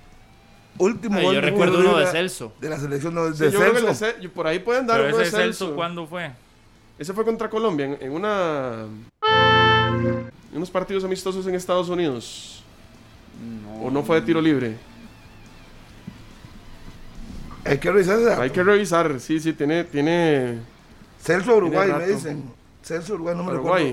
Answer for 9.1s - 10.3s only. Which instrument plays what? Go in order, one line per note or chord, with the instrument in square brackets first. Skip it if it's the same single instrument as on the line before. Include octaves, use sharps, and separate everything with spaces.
[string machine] F2 A#2 C5 [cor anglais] A4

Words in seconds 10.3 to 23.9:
unos partidos amistosos en Estados Unidos. ¿O no fue de tiro libre? Hay que revisar ese dato. Hay que revisar. Sí, sí, tiene. tiene Celso Uruguay, Tiene me dicen. Celso Uruguay, no me Uruguay.